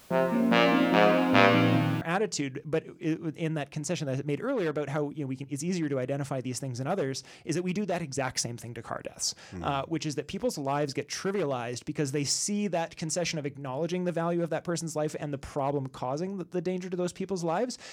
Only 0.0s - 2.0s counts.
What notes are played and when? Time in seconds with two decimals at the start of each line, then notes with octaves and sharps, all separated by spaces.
0.11 C3 F3
0.32 A#3 C#4
0.51 A#2 F3
0.72 C4 D#4
0.92 G#2 F3
1.13 C4 D#4
1.33 G2 A#2
1.53 F3 C4 D#4
1.74 D#3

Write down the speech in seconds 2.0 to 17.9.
attitude. But in that concession that I made earlier about how you know we can, it's easier to identify these things than others, is that we do that exact same thing to car deaths, mm-hmm. uh, which is that people's lives get trivialized because they see that concession of acknowledging the value of that person's life and the problem causing the, the danger to those people's lives